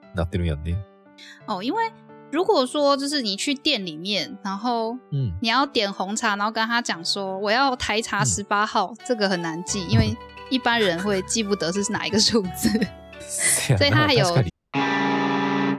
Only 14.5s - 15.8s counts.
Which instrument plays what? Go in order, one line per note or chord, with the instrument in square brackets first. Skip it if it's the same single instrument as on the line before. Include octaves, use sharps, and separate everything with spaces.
[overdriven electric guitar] C#3 G3